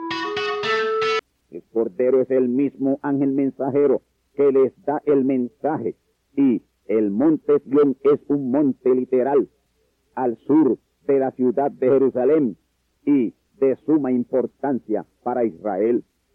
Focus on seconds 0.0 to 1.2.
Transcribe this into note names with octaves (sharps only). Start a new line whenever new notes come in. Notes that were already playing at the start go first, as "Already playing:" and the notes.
Already playing: E4
F#4
G#4
F#4
A3 A4
B3